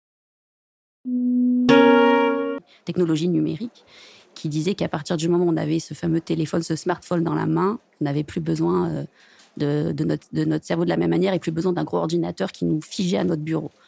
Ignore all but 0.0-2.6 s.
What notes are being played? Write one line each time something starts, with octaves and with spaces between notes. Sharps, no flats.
B3
C#4 A#4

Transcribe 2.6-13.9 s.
technologies numériques qui disait qu'à partir du moment où on avait ce fameux téléphone, ce smartphone dans la main, on n'avait plus besoin euh, de, notre, cerveau de la même manière et plus besoin d'un gros ordinateur qui nous figeait à notre bureau.